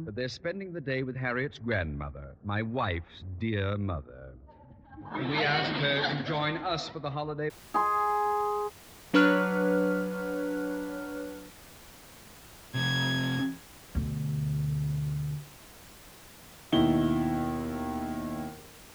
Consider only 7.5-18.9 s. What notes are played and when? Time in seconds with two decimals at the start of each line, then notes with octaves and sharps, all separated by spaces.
7.74 G#4 C6
9.14 F#3 D4 B4 C#5 F6 F#6
12.75 F2 C3 G#6
13.95 D2 B2
16.72 D#2 B2 D#4 E4 G7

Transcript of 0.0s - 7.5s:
But they're spending the day with Harriet's grandmother, my wife's dear mother. We asked her to join us for the holiday,